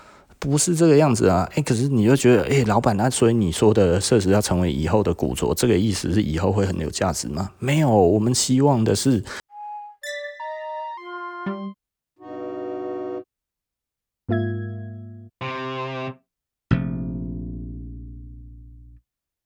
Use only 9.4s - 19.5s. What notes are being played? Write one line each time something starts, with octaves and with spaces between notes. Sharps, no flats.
G#5
D5 A6 B6
D#5 A#5
F4 C6
G3
G2 B2 D#4 F#4
G#2 A#3 F4 E5 G#6
C3
A#1 C3 F3 A3